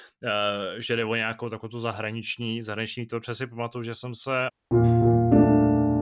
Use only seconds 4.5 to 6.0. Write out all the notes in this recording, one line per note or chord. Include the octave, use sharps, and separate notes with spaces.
A#2 F4
A#2
A3 D4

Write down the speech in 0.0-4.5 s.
eh, že jde o nějakou takovou tu zahraniční, zahraniční to přesně pamatuju, že jsem se,